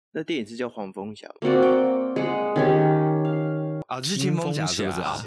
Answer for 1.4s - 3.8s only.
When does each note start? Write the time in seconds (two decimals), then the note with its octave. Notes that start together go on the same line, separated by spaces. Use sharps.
1.42 A#3 C4 F#4 D5
1.62 G5
2.16 G#3 F#5
2.56 D#3 C#4 G4
3.25 F5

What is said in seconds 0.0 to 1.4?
那电影是叫黄蜂侠吗？